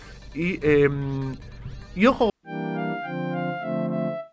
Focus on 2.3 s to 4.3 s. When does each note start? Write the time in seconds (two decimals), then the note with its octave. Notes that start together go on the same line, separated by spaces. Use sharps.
2.45 E3 G3 A#3 D4 G5
2.75 F5
3.03 D3 F3 C4 G5
3.32 F5
3.61 D3 F3 A3 C4 E5
3.90 E5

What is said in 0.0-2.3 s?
Y, eh, y ojo